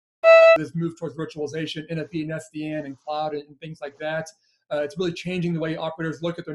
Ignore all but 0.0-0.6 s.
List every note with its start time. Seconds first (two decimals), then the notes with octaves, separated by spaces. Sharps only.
0.25 E5